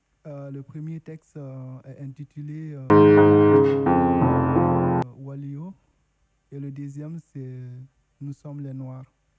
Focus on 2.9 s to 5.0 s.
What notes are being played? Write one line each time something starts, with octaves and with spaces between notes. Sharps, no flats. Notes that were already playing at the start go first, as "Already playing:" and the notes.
Already playing: G#2 D#3
G#2
C#3
F2
F1
F3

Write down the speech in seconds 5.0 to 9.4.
Walio et le deuxième c'est Nous sommes les Noirs.